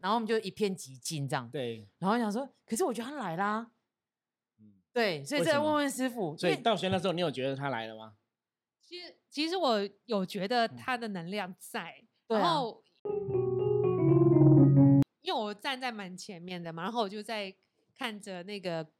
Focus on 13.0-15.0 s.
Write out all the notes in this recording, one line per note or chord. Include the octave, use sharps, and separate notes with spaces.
G#4
F#3 G4
B2 G4
F#4
A#3
G#4
B2
F3 F#4
C#3 E4
F4
G#3
D#4
C#3
F#3 C#4
B2 C#4